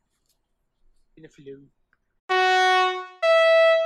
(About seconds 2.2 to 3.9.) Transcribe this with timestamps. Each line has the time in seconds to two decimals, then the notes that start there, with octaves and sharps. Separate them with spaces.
2.30 F#4
3.23 E5